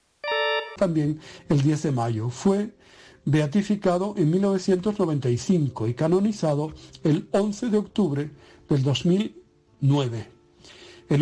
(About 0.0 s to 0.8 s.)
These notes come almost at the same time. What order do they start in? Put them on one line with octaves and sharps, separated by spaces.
D5 A#5 A4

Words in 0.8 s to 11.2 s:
también el 10 de mayo. Fue beatificado en 1995 y canonizado el 11 de octubre del 2009. El